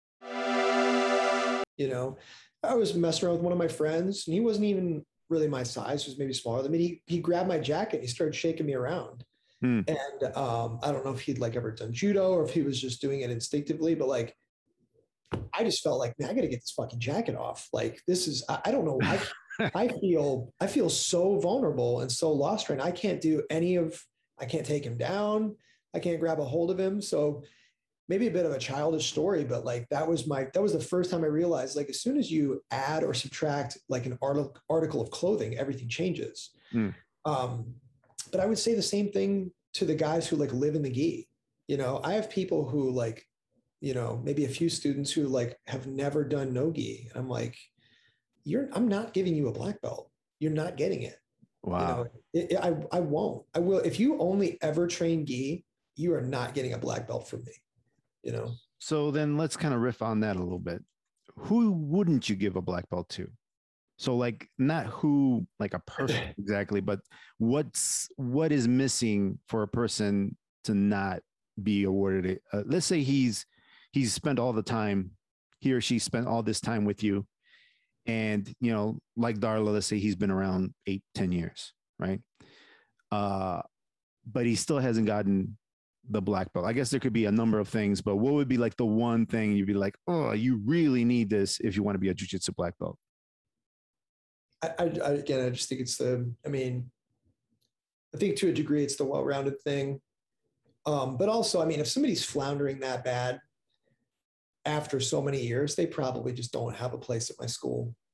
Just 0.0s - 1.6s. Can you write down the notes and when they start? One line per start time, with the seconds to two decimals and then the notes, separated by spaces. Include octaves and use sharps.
0.20 B3 G4 D5 E5 F5